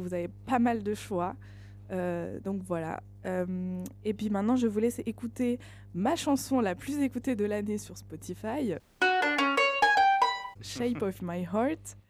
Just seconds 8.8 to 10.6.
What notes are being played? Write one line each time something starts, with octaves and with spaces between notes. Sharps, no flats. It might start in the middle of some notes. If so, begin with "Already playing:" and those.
F#4
D4
C#4
C#5
G#5
G5
B5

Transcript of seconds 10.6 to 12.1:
Shape of My Heart